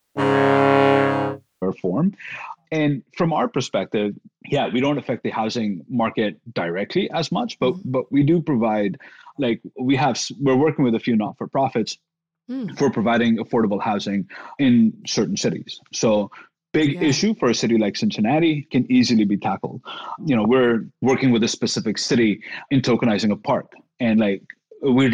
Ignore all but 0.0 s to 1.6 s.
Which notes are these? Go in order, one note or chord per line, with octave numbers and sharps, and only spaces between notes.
G#2 C#3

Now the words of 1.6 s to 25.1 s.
or form. And from our perspective, yeah, we don't affect the housing market directly as much, but mm-hmm. but we do provide like we have we're working with a few not for profits mm. for providing affordable housing in certain cities. So big yeah. issue for a city like Cincinnati can easily be tackled. You know, we're working with a specific city in tokenizing a park and like we'd